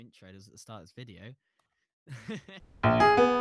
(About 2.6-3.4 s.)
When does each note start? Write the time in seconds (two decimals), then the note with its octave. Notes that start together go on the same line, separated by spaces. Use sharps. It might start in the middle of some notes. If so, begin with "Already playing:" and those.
2.83 A#1
3.00 G#4
3.17 B3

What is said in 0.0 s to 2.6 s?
intro that was at the start of this video. oh